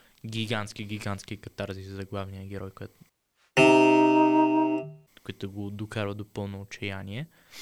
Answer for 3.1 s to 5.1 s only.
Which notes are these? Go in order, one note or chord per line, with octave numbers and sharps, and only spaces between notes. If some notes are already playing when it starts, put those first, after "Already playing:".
C3 D#4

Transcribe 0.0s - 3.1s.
гигантски, гигантски катарзис за главния герой, който,